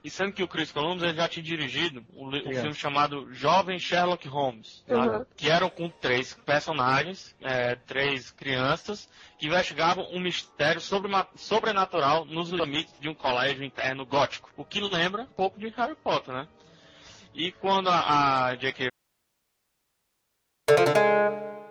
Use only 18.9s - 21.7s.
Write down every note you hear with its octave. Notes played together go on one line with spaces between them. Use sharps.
D3
F3
D3
G#3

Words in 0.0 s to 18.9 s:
E sendo que o Chris Columbus ele já tinha dirigido o, o É. filme chamado Jovem Sherlock Holmes. Uhum. que eram com três personagens, é, três crianças, que investigavam um mistério sobrema- sobrenatural nos limites de um colégio interno gótico. O que lembra um pouco de Harry Potter, né? E quando a, a J.K.